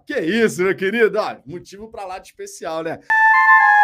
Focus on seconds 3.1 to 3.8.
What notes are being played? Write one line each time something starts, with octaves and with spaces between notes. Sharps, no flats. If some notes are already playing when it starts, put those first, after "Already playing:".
Already playing: A5
C6
A5
G#5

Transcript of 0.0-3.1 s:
Que isso, meu querido? Ó, motivo para lá de especial, né?